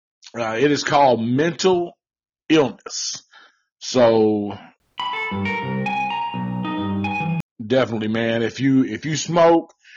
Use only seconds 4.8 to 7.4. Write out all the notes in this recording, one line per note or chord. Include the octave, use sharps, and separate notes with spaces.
B5
A4
G2
A#4
C2
G#5
A#5
B1
D#4
G2
G#5
E3